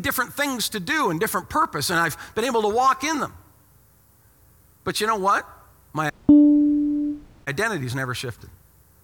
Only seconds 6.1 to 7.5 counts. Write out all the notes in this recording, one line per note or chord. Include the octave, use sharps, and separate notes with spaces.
D4